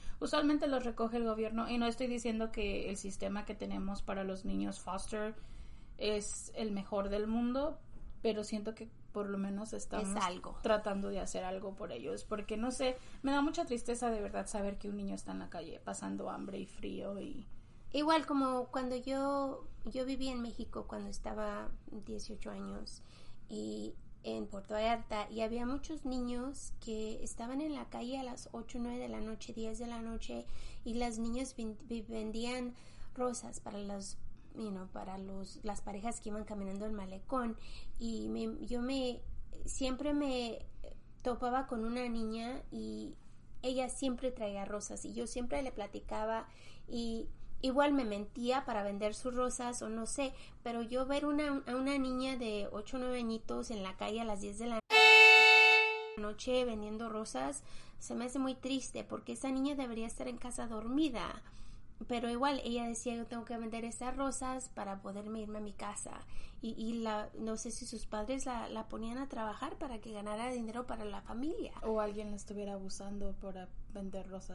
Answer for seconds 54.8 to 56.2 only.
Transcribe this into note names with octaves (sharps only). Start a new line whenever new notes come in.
A4 F#5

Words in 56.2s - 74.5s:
noche vendiendo rosas se me hace muy triste porque esa niña debería estar en casa dormida. Pero igual ella decía yo tengo que vender estas rosas para poderme irme a mi casa y, y la no sé si sus padres la, la ponían a trabajar para que ganara dinero para la familia O alguien le estuviera abusando para vender rosas.